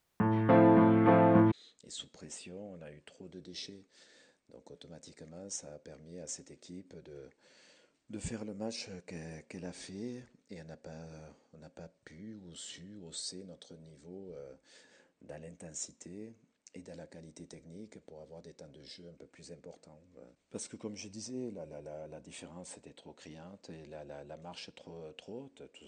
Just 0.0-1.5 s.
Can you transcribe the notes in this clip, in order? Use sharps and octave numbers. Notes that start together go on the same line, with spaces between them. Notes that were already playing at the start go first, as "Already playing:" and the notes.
A2
F3 A3 C4 E4
A2
F3 A3 C4 E4
A2